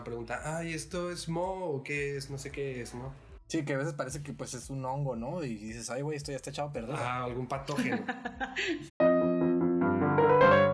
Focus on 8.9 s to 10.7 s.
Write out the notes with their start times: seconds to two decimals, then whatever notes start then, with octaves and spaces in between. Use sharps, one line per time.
9.00 F2 D#5
9.21 F2
9.41 F2
9.61 F2
9.81 G2
10.01 D3
10.18 D3 A#4
10.29 B4
10.41 G2 C5
10.51 C#5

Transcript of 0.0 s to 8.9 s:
pregunta, ay, ¿esto es mo o qué es? No sé qué es, ¿no? Sí, que a veces parece que pues es un hongo, ¿no? Y dices, ay, güey, esto ya está echado a perder. Ah, algún patógeno.